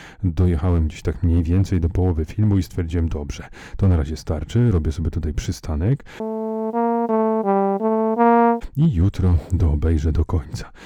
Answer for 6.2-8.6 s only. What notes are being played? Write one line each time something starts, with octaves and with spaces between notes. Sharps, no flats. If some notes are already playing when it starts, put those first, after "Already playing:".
Already playing: A3
A#3
A3
G3
A3
A#3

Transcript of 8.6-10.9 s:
i jutro do obejrzę do końca.